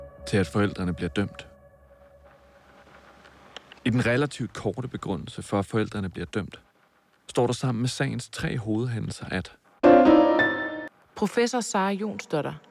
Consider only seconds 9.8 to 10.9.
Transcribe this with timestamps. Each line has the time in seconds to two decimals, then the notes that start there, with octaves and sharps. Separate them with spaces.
9.83 C4 D4 F4 C5 C#5
10.05 D#4 E4 D5
10.39 A6